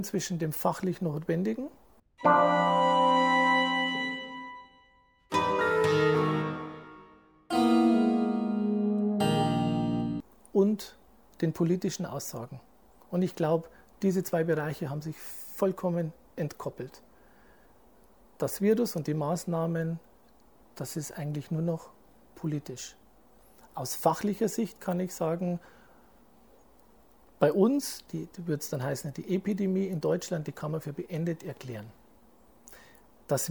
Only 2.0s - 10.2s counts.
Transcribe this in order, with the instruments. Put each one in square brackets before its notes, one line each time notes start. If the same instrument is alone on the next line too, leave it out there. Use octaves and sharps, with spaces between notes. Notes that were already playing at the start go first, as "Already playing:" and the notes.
[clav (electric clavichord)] F3 D4 [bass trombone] C4 [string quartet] B5
[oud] E2 B4 [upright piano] D#4 [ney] G4
[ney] A4 [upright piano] F6 A#6
[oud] D#3
[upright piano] E1 [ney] C#6
[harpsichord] A#3 B3 F4 [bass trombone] E4
[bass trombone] G#3
[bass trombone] A#1 [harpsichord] D#3 G4 A#5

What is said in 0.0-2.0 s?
zwischen dem fachlich Notwendigen